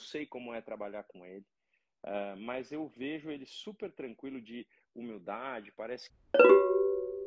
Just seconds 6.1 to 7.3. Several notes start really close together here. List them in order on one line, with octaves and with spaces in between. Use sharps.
C#5 B4 F#4 G4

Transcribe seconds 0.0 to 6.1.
sei como é trabalhar com ele. Uh, mas eu vejo ele super tranquilo de humildade, parece